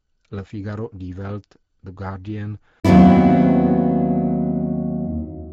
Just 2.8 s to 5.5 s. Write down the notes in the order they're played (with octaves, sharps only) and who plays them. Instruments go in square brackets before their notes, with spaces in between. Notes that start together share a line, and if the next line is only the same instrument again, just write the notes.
[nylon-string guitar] D#2 F#3 B3 C4 E4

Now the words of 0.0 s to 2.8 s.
Le Figaro, Die Welt, The Guardian